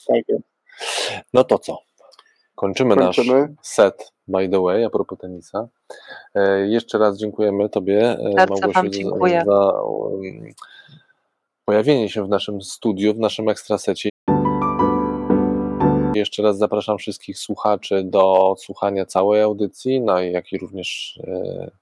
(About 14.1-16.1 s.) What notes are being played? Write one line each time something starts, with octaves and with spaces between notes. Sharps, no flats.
D2 D3 G3 B3 A5
B5
D6
D2 D3 G3 B3 B5
D2 D3 G3 B3
D2 D3 G3 B3 A5